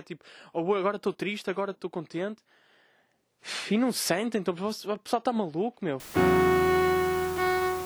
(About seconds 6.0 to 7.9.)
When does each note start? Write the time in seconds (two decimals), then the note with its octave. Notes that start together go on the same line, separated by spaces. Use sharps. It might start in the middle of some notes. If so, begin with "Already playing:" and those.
6.15 E2 C#3 F#3 F#4
7.37 F#4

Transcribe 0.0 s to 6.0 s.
É tipo, ou oh, agora estou triste, agora estou contente. E não sentem, então o pessoal está maluco, meu.